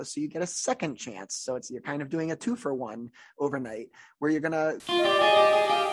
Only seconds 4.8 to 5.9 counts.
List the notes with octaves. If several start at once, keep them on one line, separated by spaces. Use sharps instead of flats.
F4
D#5
G4 D5
G#4 D#5
G4
G#4
G4 F5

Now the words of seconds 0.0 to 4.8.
So you get a second chance. So it's, you're kind of doing a two for one overnight where you're going to